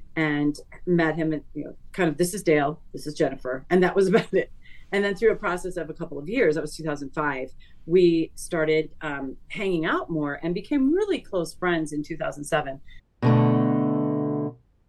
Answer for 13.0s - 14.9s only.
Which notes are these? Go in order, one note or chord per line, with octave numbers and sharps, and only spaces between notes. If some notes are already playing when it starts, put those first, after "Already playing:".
B2 D3 A3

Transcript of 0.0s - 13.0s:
and met him and you know kind of this is Dale, this is Jennifer, and that was about it. And then through a process of a couple of years, that was 2005, we started um, hanging out more and became really close friends in 2007.